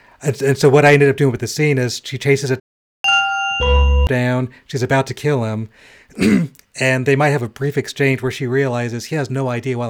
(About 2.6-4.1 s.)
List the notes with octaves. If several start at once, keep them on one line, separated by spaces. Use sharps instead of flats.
G5 F6 F7
C#2 B4 B5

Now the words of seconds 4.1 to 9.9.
down. She's about to kill him, and they might have a brief exchange where she realizes he has no idea while